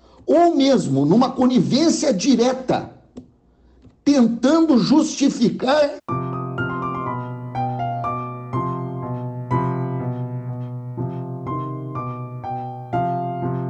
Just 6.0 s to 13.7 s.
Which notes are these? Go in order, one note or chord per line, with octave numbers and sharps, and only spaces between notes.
C3 F3 D6
D#6
C3 F3 F6
C6
D6
C6
B2 B5
B2 G5
F5
B2 D6
C3 F3 C6
B2
C3 F3 B5
B2
B2
C3 F3
C3 D#3 C6
B2 D6
B2 G5
C3 F3 F5
C3 F3